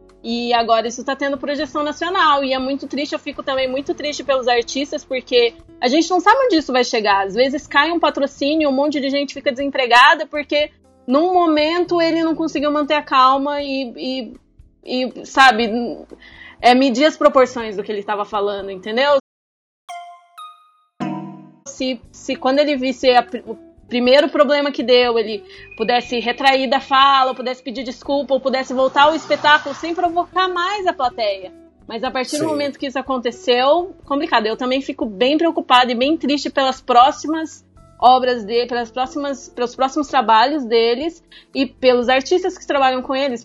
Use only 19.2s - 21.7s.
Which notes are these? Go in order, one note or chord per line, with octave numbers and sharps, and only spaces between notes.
F5 C6
D#6
D#3 G3 A#3 B3 D#4 E4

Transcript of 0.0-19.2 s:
E agora isso está tendo projeção nacional. E é muito triste, eu fico também muito triste pelos artistas, porque a gente não sabe onde isso vai chegar. Às vezes cai um patrocínio, um monte de gente fica desempregada, porque num momento ele não conseguiu manter a calma e, e, e sabe. é, medir as proporções do que ele estava falando, entendeu?